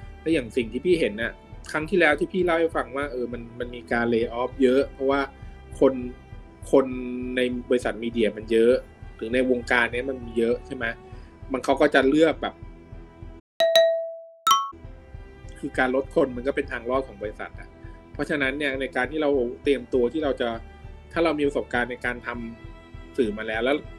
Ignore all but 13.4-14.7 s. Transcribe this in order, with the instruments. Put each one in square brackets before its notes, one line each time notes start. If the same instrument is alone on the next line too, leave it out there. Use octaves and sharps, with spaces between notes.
[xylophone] E5
E5
E6
C#6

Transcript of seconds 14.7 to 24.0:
คือการลดคนมันก็เป็นทางรอดของบริษัทอะเพราะฉะนั้นเนี่ยในการที่เราเตรียมตัวที่เราจะถ้าเรามีประสบการณ์ในการททำสื่อมาแล้ว แล้ว